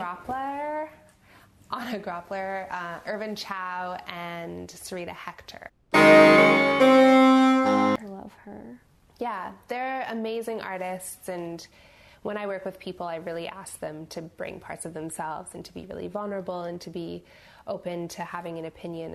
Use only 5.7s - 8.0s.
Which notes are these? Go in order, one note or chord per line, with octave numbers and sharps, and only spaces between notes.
F#2 D#3 G#3 D#4
C#4
C4
G#2 C4